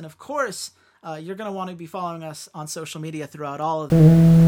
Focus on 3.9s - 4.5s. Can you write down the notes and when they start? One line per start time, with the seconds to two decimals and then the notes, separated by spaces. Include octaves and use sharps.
3.92 E3
3.99 D#3
4.07 E3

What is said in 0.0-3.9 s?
And of course, uh, you're going to want to be following us on social media throughout all of